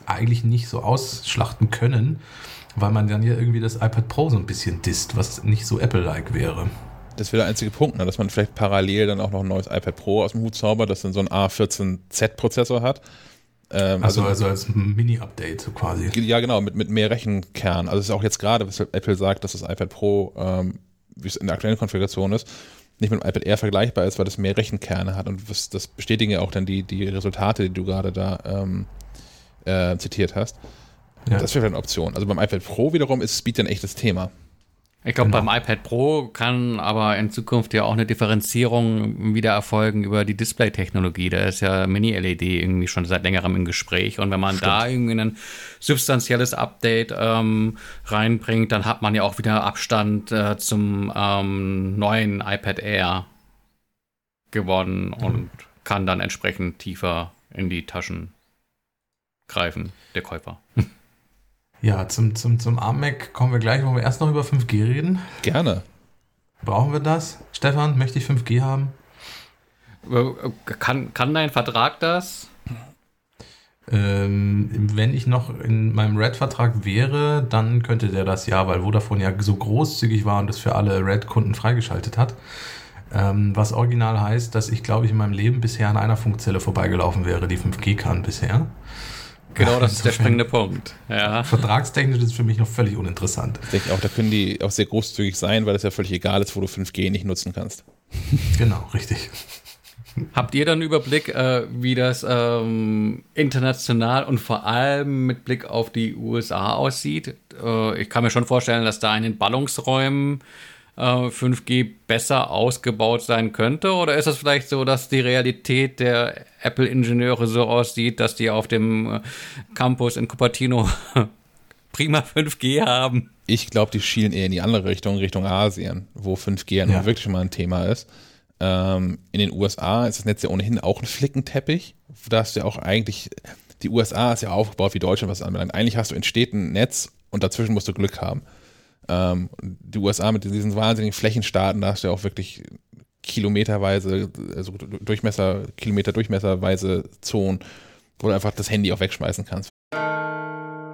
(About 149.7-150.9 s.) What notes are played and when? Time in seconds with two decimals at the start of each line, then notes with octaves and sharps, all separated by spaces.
149.92 D#3 A3